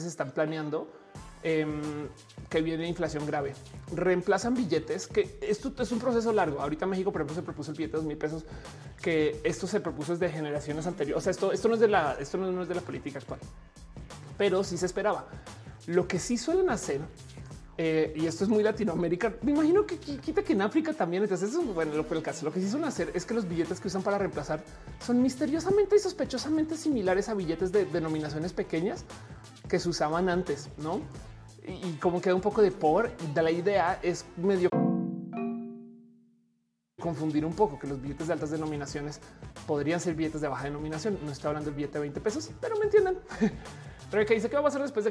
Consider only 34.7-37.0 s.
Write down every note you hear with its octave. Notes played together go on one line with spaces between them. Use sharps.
D3 E3 F#3 A#3 C4 E4
A#3 G4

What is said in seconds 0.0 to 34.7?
están planeando Em, que viene inflación grave. Reemplazan billetes, que esto es un proceso largo. Ahorita México, por ejemplo, se propuso el billete de dos mil pesos, que esto se propuso desde generaciones anteriores. O sea, esto, esto no es de la, esto no es de la política actual, pero sí se esperaba. Lo que sí suelen hacer eh, y esto es muy Latinoamérica. Me imagino que quita que en África también. Entonces, eso es bueno lo el caso. Lo que sí suelen hacer es que los billetes que usan para reemplazar son misteriosamente y sospechosamente similares a billetes de denominaciones pequeñas que se usaban antes, no? y como queda un poco de por de la idea es medio